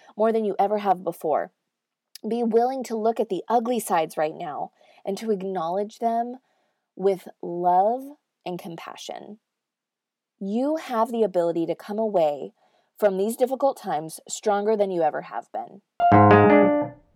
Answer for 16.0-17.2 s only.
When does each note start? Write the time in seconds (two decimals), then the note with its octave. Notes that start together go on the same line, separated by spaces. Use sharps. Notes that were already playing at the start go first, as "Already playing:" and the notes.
Already playing: F5
16.12 G#2
16.31 G#3
16.50 D4